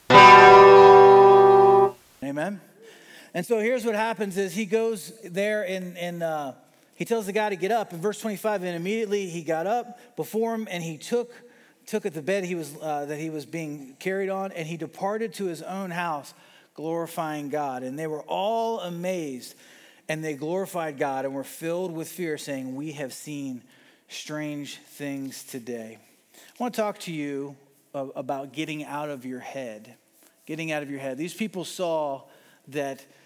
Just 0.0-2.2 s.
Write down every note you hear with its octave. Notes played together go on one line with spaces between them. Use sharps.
B2 G3